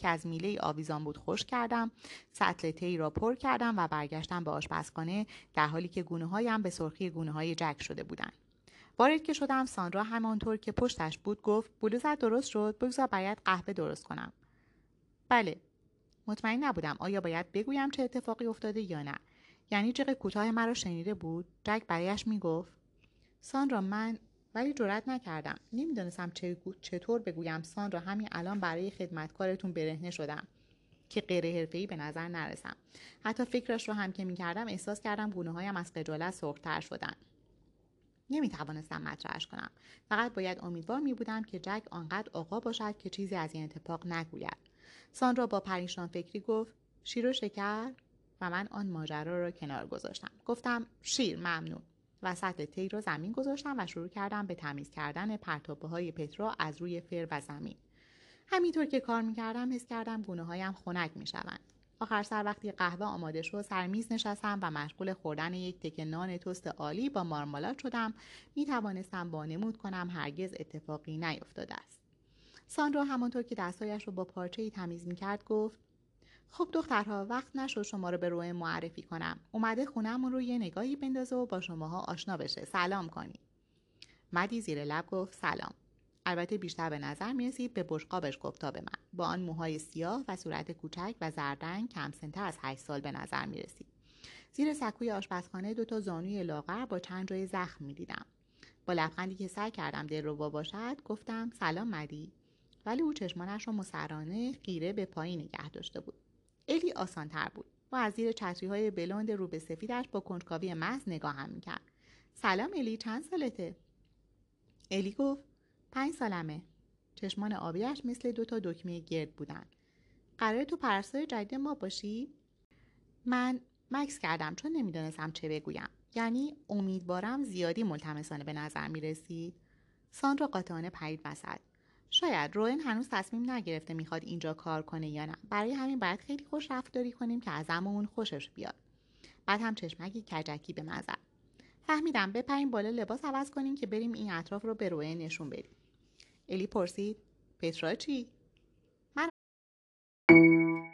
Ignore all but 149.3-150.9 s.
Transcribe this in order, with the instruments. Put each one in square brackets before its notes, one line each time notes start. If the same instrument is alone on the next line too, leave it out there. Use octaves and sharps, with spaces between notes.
[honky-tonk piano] E3 C#7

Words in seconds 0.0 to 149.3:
که از میله آویزان بود خوش کردم سطل تی را پر کردم و برگشتم به آشپزخانه در حالی که گونه هایم به سرخی گونه های جک شده بودند. وارد که شدم ساندرا همانطور که پشتش بود گفت بلوزت درست شد بگذار باید قهوه درست کنم. بله مطمئن نبودم آیا باید بگویم چه اتفاقی افتاده یا نه. یعنی جق کوتاه مرا شنیده بود. جک برایش می‌گفت ساندرا من ولی جرأت نکردم. نمی‌دانستم چطور بگویم. ساندرا همین الان برای خدمتکارتون برهنه شدم. که غیر حرفه‌ای به نظر نرسم. حتی فکرش رو هم که می‌کردم احساس کردم گونه هایم از خجالت سرختر شدن. نمی توانستم مطرحش کنم. فقط باید امیدوار می بودم که جک آنقدر آقا باشد که چیزی از این اتفاق نگوید. ساندرا با پریشان فکری گفت شیر و شکر؟ و من آن ماجرا را کنار گذاشتم. گفتم شیر ممنون. و سطل تی را زمین گذاشتم و شروع کردم به تمیز کردن پرتابه های پترا از روی فر و زمین. همینطور که کار می‌کردم حس کردم گونه هایم خنک می‌شوند. آخر سر وقتی قهوه آماده شد سر میز نشستم و مشغول خوردن یک تکه نان توست عالی با مارمالاد شدم. می توانستم بانمود کنم هرگز اتفاقی نیفتاده است. ساندرا همانطور که دستهایش را با پارچه ای تمیز می کرد گفت خب دخترها وقت نشد شما رو به روی معرفی کنم. اومده خونمون رو یه نگاهی بندازه و با شماها آشنا بشه. سلام کنی. مدی زیر لب گفت سلام. البته بیشتر به نظر می‌رسید به بشقابش گفتا به من. با آن موهای سیاه و صورت کوچک و زردنگ کم سنتر از هشت سال به نظر می‌رسید. زیر سکوی آشپزخانه دو تا زانوی لاغر با چند جای زخم می‌دیدم. با لبخندی که سعی کردم دلربا باشد گفتم سلام مدی. ولی او چشمانش را مسرانه خیره به پایین نگه داشته بود. الی آسانتر بود. و از زیر چتری های بلند رو به سفیدش با کنجکاوی محض نگاه هم می‌کرد. سلام الی چند سالته؟ الی گفت پنج سالمه. چشمان آبیش مثل دو تا دکمه گرد بودن. قرار تو پرستار جدید ما باشی؟ من مکس کردم چون نمی‌دانستم چه بگویم. یعنی امیدوارم زیادی ملتمسانه به نظر می رسید ساندرا قاطعانه پرید وسط. شاید روین هنوز تصمیم نگرفته می‌خواد اینجا کار کنه یا نه. برای همین باید خیلی خوش رفتاری کنیم که از اون خوشش بیاد. بعد هم چشمکی کجکی به مزد فهمیدم بپریم بالا لباس عوض کنیم که بریم این اطراف رو به روین نشون بدیم. الی پرسید پترا چی؟ من